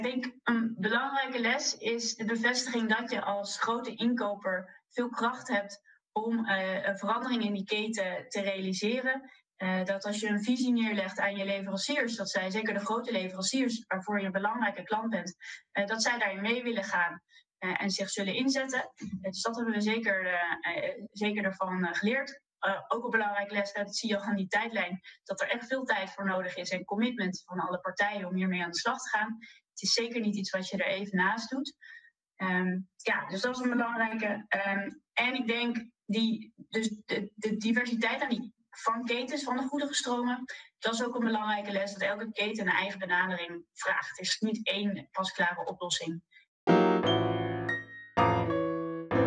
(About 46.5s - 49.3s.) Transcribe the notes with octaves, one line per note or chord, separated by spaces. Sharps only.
F#3 A#3 D#4 F4 G4
A1 F3 E4 F#4 G7
A#6
A1 F2 F5 A#5 D6 D#6
E3 C#5
A1 F#2 E3 C4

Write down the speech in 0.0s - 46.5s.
denk een belangrijke les is de bevestiging dat je als grote inkoper veel kracht hebt om uh, een verandering in die keten te realiseren. Uh, dat als je een visie neerlegt aan je leveranciers, dat zij, zeker de grote leveranciers, waarvoor je een belangrijke klant bent, uh, dat zij daarin mee willen gaan en zich zullen inzetten. dus dat hebben we zeker, zeker ervan geleerd. Ook een belangrijke les, dat zie je al aan die tijdlijn, dat er echt veel tijd voor nodig is en commitment van alle partijen om hiermee aan de slag te gaan. Het is zeker niet iets wat je er even naast doet. Um, ja, dus dat is een belangrijke. Um, en ik denk die, dus de, diversiteit aan die van ketens van de goederenstromen, dat is ook een belangrijke les, dat elke keten een eigen benadering vraagt. Er is niet één pasklare oplossing